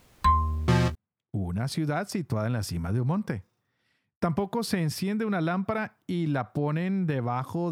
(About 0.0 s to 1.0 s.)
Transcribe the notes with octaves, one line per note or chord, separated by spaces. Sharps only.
D#2 D3 C6
B2 F3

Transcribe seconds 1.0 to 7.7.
una ciudad situada en la cima de un monte. Tampoco se enciende una lámpara y la ponen debajo